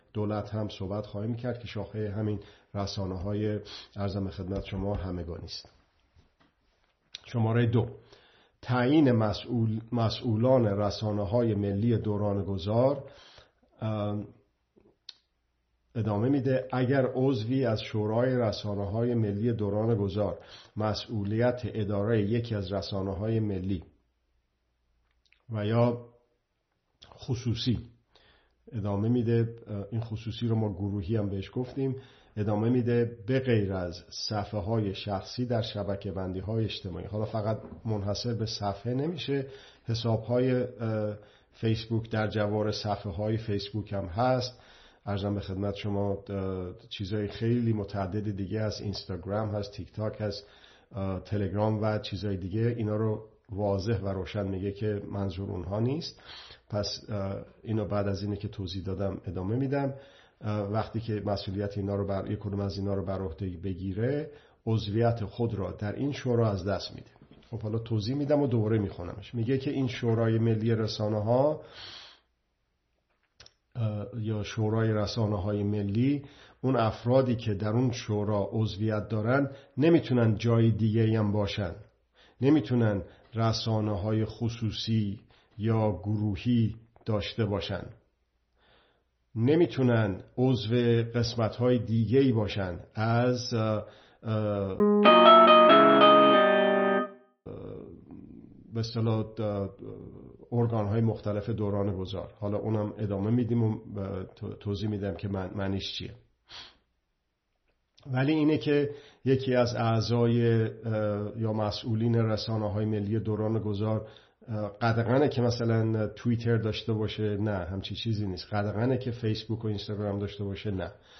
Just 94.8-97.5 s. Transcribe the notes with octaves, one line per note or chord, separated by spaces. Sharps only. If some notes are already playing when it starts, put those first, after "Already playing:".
Already playing: G#3
A#2 F#3 D#5
E5
D#5
C#3 E3 G#3 E5
D#5
B2 G3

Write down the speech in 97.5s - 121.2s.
به اصطلاح ارگان های مختلف دوران گذار. حالا اونم ادامه میدیم و توضیح میدم که من چیه. ولی اینه که یکی از اعضای یا مسئولین رسانه های ملی دوران گذار قدغنه که مثلا توییتر داشته باشه نه همچی چیزی نیست. قدغنه که فیسبوک و اینستاگرام داشته باشه نه.